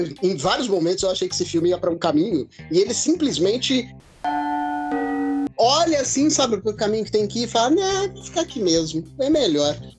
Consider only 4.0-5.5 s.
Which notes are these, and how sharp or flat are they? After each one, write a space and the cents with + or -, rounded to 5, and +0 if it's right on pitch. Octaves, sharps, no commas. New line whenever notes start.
D4 +0 F#5 -20 A5 +0
C#4 +30 A#4 +5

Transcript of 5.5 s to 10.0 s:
olha assim, sabe, o caminho que tem que ir e fala, né, vou ficar aqui mesmo, é melhor.